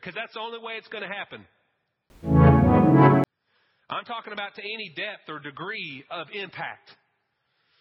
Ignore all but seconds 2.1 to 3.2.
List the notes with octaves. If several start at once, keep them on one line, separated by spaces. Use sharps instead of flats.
E2 C#3 E3 A3 C#4
G#2 D#3 F#3 B3
C#3 F#3 A3 C#4 E4